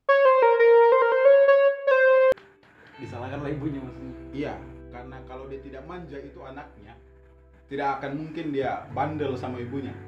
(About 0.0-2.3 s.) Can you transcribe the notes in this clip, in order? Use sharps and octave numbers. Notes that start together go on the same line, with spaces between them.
C#5
C5
A#4
A#4
C5
A#4
C5
C#5
C#5
C#5
C5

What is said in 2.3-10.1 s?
Disalahkanlah ibunya maksudnya. Iya, karena kalau dia tidak manja itu anaknya tidak akan mungkin dia bandel sama ibunya.